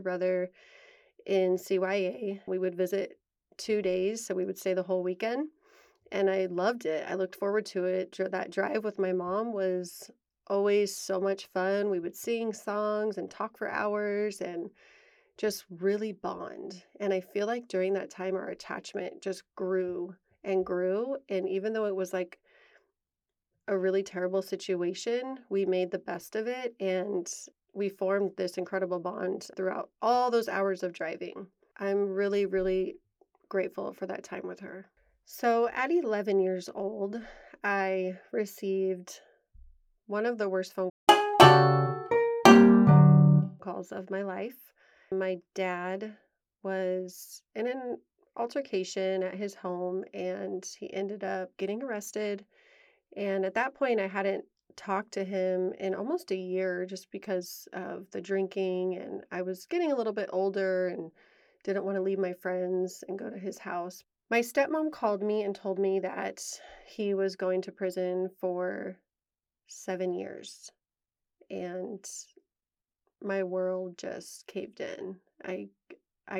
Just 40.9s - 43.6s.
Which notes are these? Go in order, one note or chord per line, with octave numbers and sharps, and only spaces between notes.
G#4
C#3 F#4 G4 A4 D5 F5
A#4
G3 A#3 C4 G4
D3 F#3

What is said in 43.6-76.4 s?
calls of my life. My dad was in an altercation at his home and he ended up getting arrested. And at that point, I hadn't talked to him in almost a year just because of the drinking. And I was getting a little bit older and didn't want to leave my friends and go to his house. My stepmom called me and told me that he was going to prison for seven years. And my world just caved in. I I